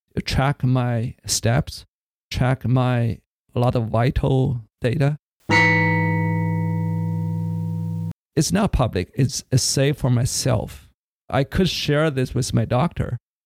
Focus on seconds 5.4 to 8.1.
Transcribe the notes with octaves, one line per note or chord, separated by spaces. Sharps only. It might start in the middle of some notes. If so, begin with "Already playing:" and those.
G#2 E3 A#5 B6 C#7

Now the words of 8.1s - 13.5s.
It's not public. It's, it's safe for myself. I could share this with my doctor,